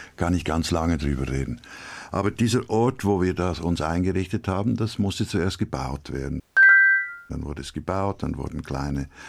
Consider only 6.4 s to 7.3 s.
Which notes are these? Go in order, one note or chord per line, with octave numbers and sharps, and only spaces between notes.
G6
B6
F6